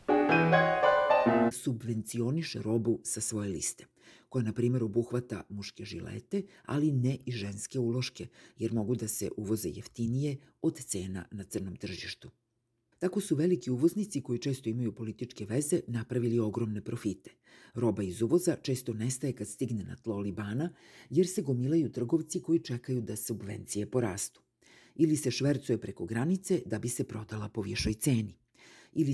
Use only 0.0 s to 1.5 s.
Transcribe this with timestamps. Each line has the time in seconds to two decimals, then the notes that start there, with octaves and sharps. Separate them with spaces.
0.08 D4 F#4 G#4 G5
0.29 E3 F#4 G6 D#7
0.52 C#5 D#5 F#5 G5 C6 G#6
0.82 C5 D5 G5 B5 C6 F#6
1.09 C5 D5 D#5 G5 A5
1.26 A#2 E5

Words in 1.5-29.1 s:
subvencioniše robu sa svoje liste, koja na primjer obuhvata muške žilete, ali ne i ženske uloške, jer mogu da se uvoze jeftinije od cena na crnom tržištu. Tako su veliki uvoznici koji često imaju političke veze napravili ogromne profite. Roba iz uvoza često nestaje kad stigne na tlo Libana, jer se gomilaju trgovci koji čekaju da subvencije porastu. Ili se švercuje preko granice da bi se prodala po višoj ceni ili